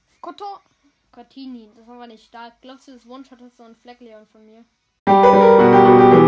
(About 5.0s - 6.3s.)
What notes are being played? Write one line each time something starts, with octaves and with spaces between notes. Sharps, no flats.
G3 G4
B4
G3
A#4
B2 F#4
G4
B2 F#4
G4
E3 G4